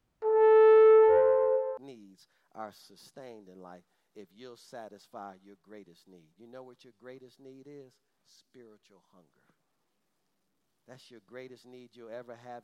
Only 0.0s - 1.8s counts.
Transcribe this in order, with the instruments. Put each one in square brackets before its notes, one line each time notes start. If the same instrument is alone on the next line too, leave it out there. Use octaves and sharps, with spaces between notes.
[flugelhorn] A4
C5